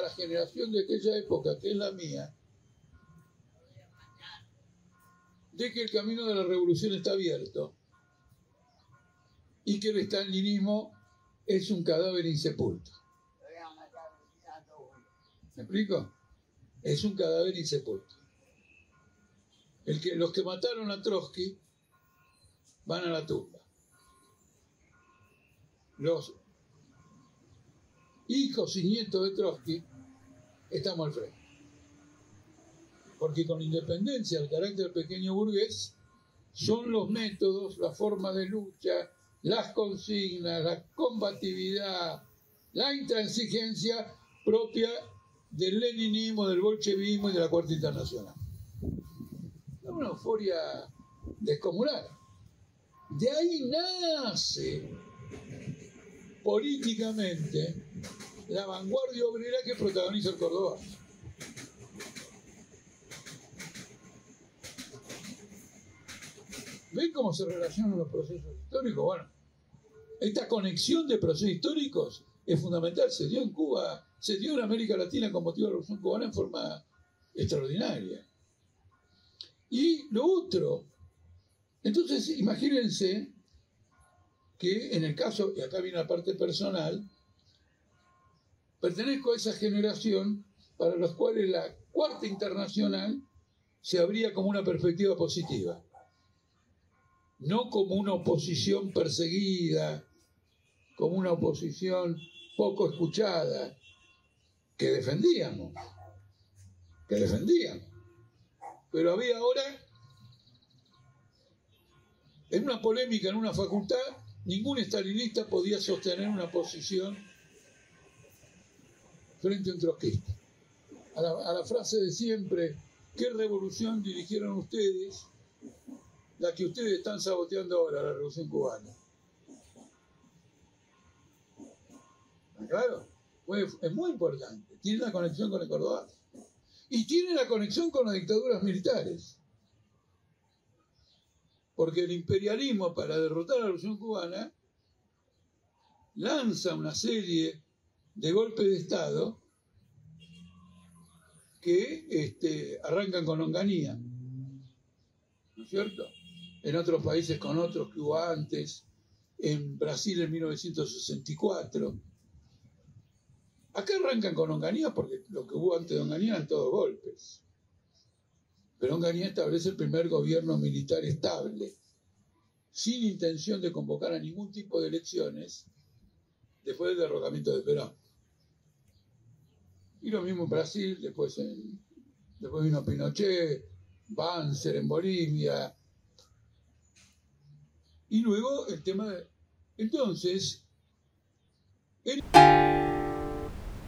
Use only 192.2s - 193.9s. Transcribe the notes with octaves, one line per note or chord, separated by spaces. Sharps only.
D3 F4 G4 G#5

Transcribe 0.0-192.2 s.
la generación de aquella época, que es la mía, de que el camino de la revolución está abierto y que el estalinismo es un cadáver insepulto. ¿Me explico? Es un cadáver insepulto. El que, los que mataron a Trotsky van a la tumba. Los hijos y nietos de Trotsky, estamos al frente. Porque con independencia del carácter pequeño burgués, son los métodos, la forma de lucha, las consignas, la combatividad, la intransigencia propia del leninismo, del bolchevismo y de la Cuarta Internacional. Es una euforia descomunal. De ahí nace políticamente la vanguardia obrera que protagoniza el Córdoba. ¿Ven cómo se relacionan los procesos históricos? Bueno, esta conexión de procesos históricos es fundamental. Se dio en Cuba, se dio en América Latina con motivo de la Revolución Cubana en forma extraordinaria. Y lo otro, entonces imagínense que en el caso, y acá viene la parte personal, pertenezco a esa generación para los cuales la cuarta internacional se abría como una perspectiva positiva, no como una oposición perseguida, como una oposición poco escuchada, que defendíamos, que defendíamos. Pero había ahora, en una polémica en una facultad, ningún estalinista podía sostener una posición frente a un trotskista. A la, a la frase de siempre, ¿qué revolución dirigieron ustedes? La que ustedes están saboteando ahora, la revolución cubana. Claro, es muy importante. Tiene la conexión con el Córdoba. Y tiene la conexión con las dictaduras militares. Porque el imperialismo, para derrotar a la revolución cubana, lanza una serie de golpes de Estado que este, arrancan con longanía. ¿No es cierto? En otros países con otros que hubo antes, en Brasil en 1964 Acá arrancan con Onganía porque lo que hubo antes de Onganía eran todos golpes. Pero Onganía establece el primer gobierno militar estable, sin intención de convocar a ningún tipo de elecciones después del derrocamiento de Perón. Y lo mismo en Brasil, después, después vino Pinochet, Banzer en Bolivia. Y luego el tema de... Entonces, el